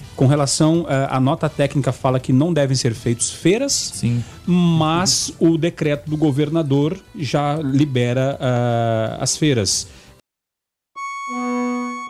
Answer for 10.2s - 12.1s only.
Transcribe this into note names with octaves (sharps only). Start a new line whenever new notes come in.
C#6
B3